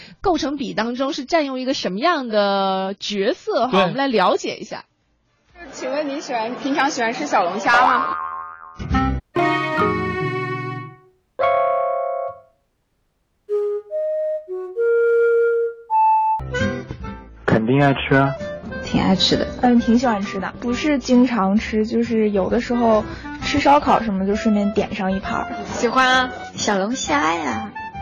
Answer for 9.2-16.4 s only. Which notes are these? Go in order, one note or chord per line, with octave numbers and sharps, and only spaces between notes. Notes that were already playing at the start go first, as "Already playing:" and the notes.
C#3 D#4 F4 F#4 D#5 F5
E2 A2 F3 F#4 G#4 D#6 F6
B2 D3 E3
C5 C#5 E5 F5 C#6
G#4
D#5
F#4
A#4
A5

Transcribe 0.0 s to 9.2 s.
构成比当中是占用一个什么样的角色？哈，我们来了解一下。请问你喜欢平常喜欢吃小龙虾吗？